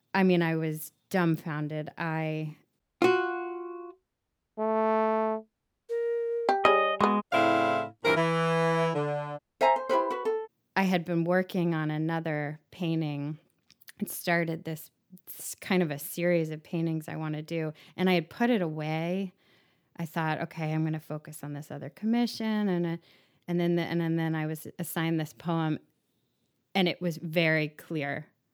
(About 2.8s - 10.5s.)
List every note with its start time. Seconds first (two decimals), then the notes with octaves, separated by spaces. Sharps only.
3.02 F4 F#4
4.59 A3
5.89 A#4
6.49 G4
6.65 G3 G#4 C#5 D#5
7.01 G#3 B3 F#4 D#6
7.32 A2 C#3 C4 D4 E4 F5
8.04 G2 A#2 E3 C4 A#4
8.16 E3
8.95 D3
9.61 C5 E5 G#5 A#5
9.76 C5
9.89 E4 G4 B4 C5
10.10 F#4 B4
10.25 A4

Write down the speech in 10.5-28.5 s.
I had been working on another painting and started this, this kind of a series of paintings I want to do. And I had put it away. I thought, okay, I'm going to focus on this other commission, and uh, and then the, and, and then I was assigned this poem, and it was very clear